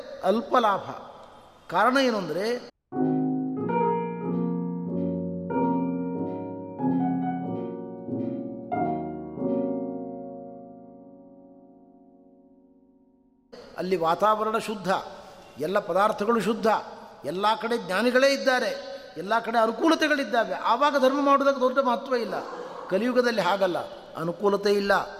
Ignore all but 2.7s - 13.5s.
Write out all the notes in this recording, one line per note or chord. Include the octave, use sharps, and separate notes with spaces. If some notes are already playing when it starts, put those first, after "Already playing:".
C3 D#3 G#3 C4 F#4
A#2 F3 A#3 G#4
A#4
G#4
C3 F3 A#3 G#4
F#2 F3 A#3 C#4
C3 F3 A#3 C#4 A#4
G#2 F#3 C#4
C#2 C3 F3 G#3 C4 G#5
F#5
F#5
A#2 F#3 A#3 C#4
C2 A#2 G#3 C#4
D#2 D#3 F#3 F5
C3 F#3 A#3 C#4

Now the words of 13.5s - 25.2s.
ಅಲ್ಲಿ ವಾತಾವರಣ ಶುದ್ಧ, ಎಲ್ಲ ಪದಾರ್ಥಗಳು ಶುದ್ಧ, ಎಲ್ಲ ಕಡೆ ಜ್ಞಾನಿಗಳೇ ಇದ್ದಾರೆ, ಎಲ್ಲ ಕಡೆ ಅನುಕೂಲತೆಗಳಿದ್ದಾವೆ. ಆವಾಗ ಧರ್ಮ ಮಾಡೋದಕ್ಕೆ ದೊಡ್ಡ ಮಹತ್ವ ಇಲ್ಲ. ಕಲಿಯುಗದಲ್ಲಿ ಹಾಗಲ್ಲ. ಅನುಕೂಲತೆ ಇಲ್ಲ,